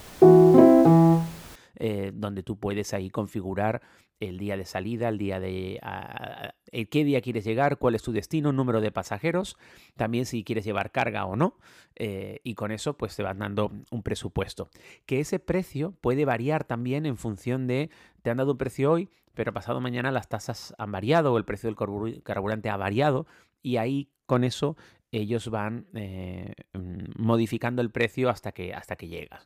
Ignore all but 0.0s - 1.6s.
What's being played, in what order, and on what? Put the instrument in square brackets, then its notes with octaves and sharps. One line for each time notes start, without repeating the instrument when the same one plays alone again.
[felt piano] E3 [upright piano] F#4
[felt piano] C4 E4
E3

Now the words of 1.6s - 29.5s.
eh, donde tú puedes ahí configurar el día de salida, el día de qué día quieres llegar, cuál es tu destino, número de pasajeros, también si quieres llevar carga o no, eh, y con eso pues te van dando un presupuesto. Que ese precio puede variar también en función de, te han dado un precio hoy, pero pasado mañana las tasas han variado o el precio del carburante ha variado, y ahí con eso ellos van eh, mm, modificando el precio hasta que, hasta que llegas.